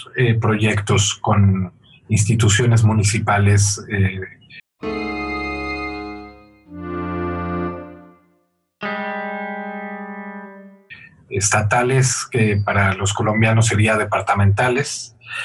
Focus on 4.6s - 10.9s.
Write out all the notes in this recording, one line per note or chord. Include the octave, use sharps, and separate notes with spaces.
C#2 G#2 A3 D#6 C7
F2 F3 D4
G3 G#3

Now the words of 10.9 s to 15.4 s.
estatales, que para los colombianos sería departamentales,